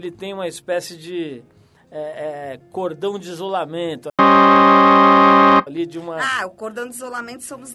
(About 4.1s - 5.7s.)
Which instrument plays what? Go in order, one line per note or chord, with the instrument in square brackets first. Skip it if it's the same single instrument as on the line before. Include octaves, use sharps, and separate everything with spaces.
[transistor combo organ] G3 C#4 C5 D#5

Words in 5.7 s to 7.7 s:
ali, de uma... Ah, o cordão de isolamento somos